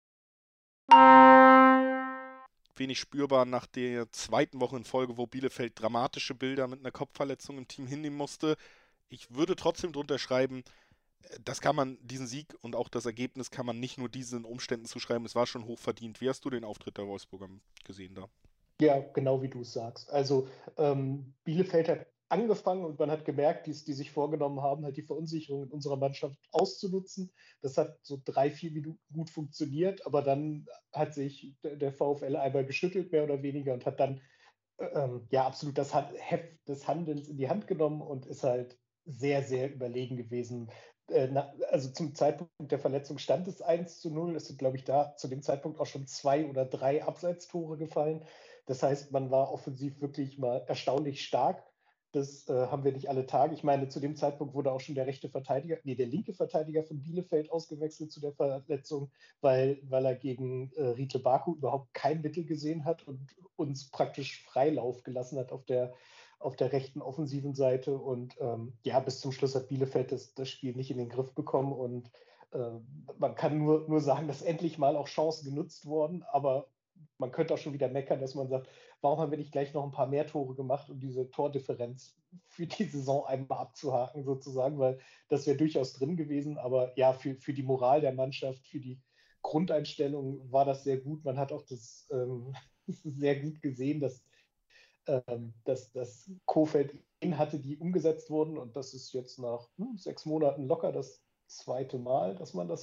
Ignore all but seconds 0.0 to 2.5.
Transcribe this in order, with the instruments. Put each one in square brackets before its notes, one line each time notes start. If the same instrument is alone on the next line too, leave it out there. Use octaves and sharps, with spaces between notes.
[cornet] C4 [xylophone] A#5